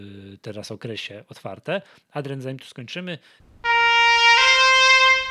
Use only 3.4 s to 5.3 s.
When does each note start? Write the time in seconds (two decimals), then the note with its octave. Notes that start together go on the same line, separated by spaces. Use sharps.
3.66 A#4
4.38 C5